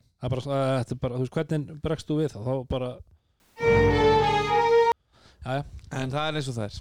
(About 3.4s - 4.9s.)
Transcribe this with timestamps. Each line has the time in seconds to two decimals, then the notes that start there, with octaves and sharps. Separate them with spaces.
3.61 A1 G2 D3 A#4
3.92 A4
4.23 G#4
4.53 A#4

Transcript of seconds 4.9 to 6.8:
já já. En það er eins og það er.